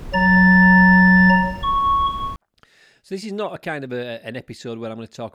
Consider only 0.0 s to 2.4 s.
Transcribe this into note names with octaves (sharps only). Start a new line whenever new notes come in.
F#3 A#5 A6
C#6